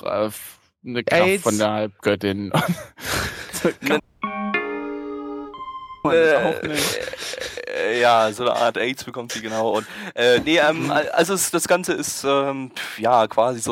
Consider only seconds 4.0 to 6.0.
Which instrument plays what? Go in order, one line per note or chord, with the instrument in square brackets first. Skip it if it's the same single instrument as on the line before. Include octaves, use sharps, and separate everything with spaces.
[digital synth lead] G#3 [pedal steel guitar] G5 C#6
[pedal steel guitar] D4 A#4 [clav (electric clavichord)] F4 [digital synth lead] G#4
[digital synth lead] C6